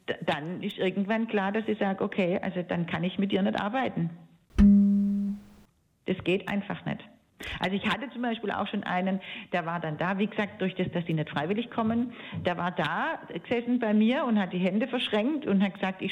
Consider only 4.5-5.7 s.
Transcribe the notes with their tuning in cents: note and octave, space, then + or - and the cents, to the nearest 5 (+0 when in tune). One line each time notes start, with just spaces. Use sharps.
G3 +45